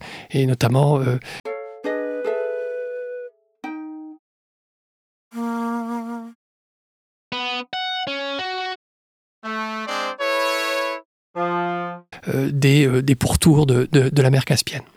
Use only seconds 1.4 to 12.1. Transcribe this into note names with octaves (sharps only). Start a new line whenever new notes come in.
A4 C#5 F5
D4 G#4 B4 D#5
G#4 A4 E5
D#4 G5
A#3
B3
F#5
C#4
F#4
A3
G#3 C4 D4 C5 D5
E4 A4 B4 C#5
F3